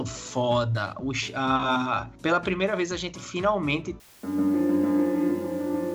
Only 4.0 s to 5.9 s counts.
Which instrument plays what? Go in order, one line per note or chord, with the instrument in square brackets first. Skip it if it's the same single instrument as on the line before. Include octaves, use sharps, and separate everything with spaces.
[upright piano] F#2 [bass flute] D4
[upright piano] F#2
F3
F#2
F#2
F3
F3
F#2
[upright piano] F3 [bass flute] F4
[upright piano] D4
F3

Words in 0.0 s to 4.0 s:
foda. O, a, pela primeira vez a gente finalmente